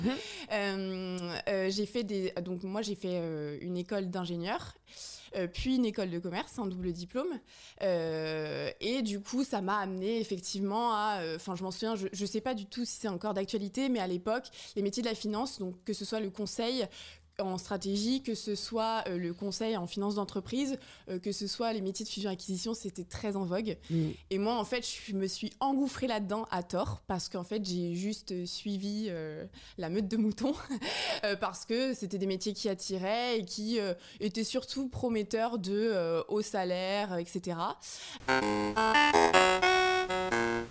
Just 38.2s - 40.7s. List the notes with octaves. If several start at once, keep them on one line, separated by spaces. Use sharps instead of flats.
C3
G#2
A3
D4
E2
F#3
F#4
F#3
A#2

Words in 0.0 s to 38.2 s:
Euh, j'ai fait des. Donc, moi, j'ai fait une école d'ingénieur. Euh, puis une école de commerce, un double diplôme. Euh, et du coup, ça m'a amené effectivement à. euh, Enfin, je m'en souviens, je ne sais pas du tout si c'est encore d'actualité, mais à l'époque, les métiers de la finance, donc que ce soit le conseil, en stratégie, que ce soit euh, le conseil en finance d'entreprise, euh, que ce soit les métiers de fusion-acquisition, c'était très en vogue. Mm. Et moi, en fait, je me suis engouffrée là-dedans à tort, parce qu'en fait, j'ai juste suivi euh, la meute de moutons, parce que c'était des métiers qui attiraient et qui étaient surtout prometteurs de hauts salaires, euh, etc.